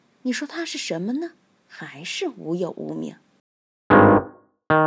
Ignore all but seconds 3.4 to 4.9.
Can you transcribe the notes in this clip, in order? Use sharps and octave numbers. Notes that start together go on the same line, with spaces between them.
G#1 G2 D#3 G#3
D#3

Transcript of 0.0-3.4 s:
你说它是什么呢？还是无有无明？